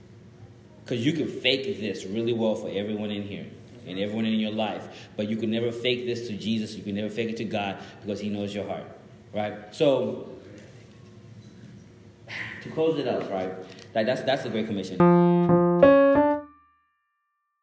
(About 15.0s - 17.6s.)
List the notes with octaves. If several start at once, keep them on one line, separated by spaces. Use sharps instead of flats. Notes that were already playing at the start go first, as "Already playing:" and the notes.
Already playing: F3
F3
C#4
D4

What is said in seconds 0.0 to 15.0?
Because you can fake this really well for everyone in here and everyone in your life, but you can never fake this to Jesus. You can never fake it to God because He knows your heart. Right? So, to close it up, right? Like that's that's a great commission.